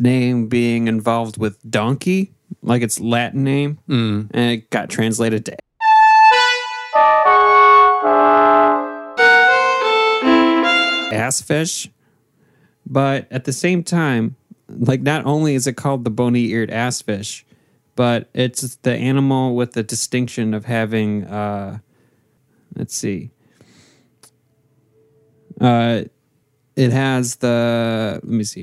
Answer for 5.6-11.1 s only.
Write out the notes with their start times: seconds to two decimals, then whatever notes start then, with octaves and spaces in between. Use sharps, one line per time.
5.82 A5
6.31 B4
6.94 D5 D#5 A5
7.25 G#4 F#5 C#6
8.03 D4 G#4 C5 E5
9.18 A#4 F#5
9.49 C5
9.83 A4
10.24 C4 E4
10.64 F5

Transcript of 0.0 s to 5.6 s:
name being involved with donkey, like its Latin name, and it got translated to